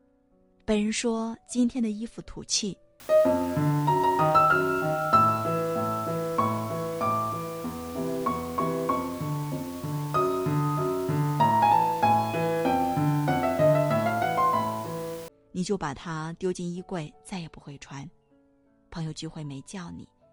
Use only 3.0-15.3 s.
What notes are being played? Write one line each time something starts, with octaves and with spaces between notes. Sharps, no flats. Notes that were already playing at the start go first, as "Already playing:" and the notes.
D#5
F2
D3
F#2 A#5
A#5
D#3 D#6
E6
F#2 F6
D#3
A2 E6
E3
A2
E3
A2 C#6
E3
A2 D6
E3
E2
C3 E3
E2 C#6
C3 E3 C#6
F2 C#6
D3
F2
D3
F#2 D#6
D3
F#2
D3
A2 A#5
G#5
E3 A5
A2 G#5
E3
F2 G5
D3
F2 F#5
E5
D3 D#5
E5
A2 E5
F5
E3 F#5
C6
A2 B5
E3